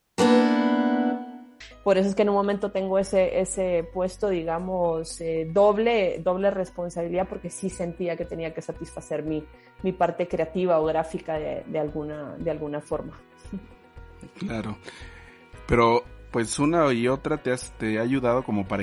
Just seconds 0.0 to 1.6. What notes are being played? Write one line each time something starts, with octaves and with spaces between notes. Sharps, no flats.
A#3 B3 D4 E4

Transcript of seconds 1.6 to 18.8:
por eso es que en un momento tengo ese, ese puesto, digamos, eh, doble, doble responsabilidad, porque sí sentía que tenía que satisfacer mi, mi parte creativa o gráfica de, de alguna, de alguna forma. Claro. Pero pues una y otra te, has, te ha ayudado como para